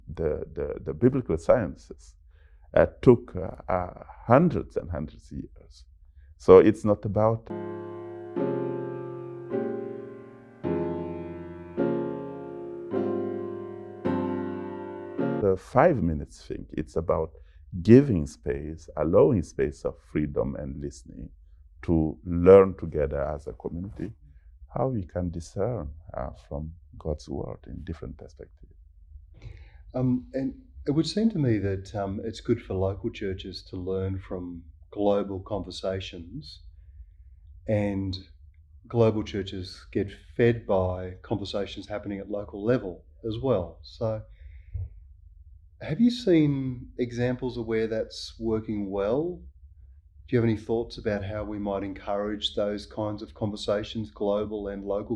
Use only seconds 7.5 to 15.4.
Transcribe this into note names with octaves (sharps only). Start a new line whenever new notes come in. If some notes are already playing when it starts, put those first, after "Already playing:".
Already playing: G#2 F3 G#3
C3 F3 G#3 C#4
A#2 G#3 C#4 G4
F2 E3 G#3
C#3 F3 A#3 C#4 F4
G#2 G3 C4 F4
G2 F3 C4
C#3 F3 A#3 C#4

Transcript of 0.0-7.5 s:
the, the, the, biblical sciences uh, took uh, uh, hundreds and hundreds of years. So it's not about